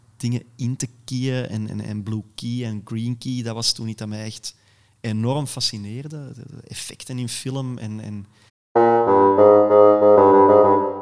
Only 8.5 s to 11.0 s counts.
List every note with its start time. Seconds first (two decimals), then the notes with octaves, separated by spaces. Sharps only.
8.75 A#2
9.07 G2
9.38 G#2
9.69 G#2
10.01 G#2
10.17 G2
10.33 G2
10.48 G#2
10.63 G2